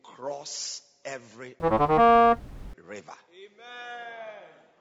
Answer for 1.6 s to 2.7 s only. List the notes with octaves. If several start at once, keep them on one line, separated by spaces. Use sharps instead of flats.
E3
A2
D3
D#3
A#3